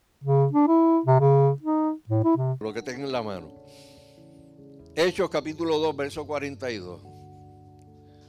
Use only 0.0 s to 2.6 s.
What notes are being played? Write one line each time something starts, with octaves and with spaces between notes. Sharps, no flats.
C#3
D4
E4
C3
C#3
D#4
A2
E4
C3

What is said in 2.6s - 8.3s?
lo que tengan en la mano. Hechos capítulo 2, verso 42.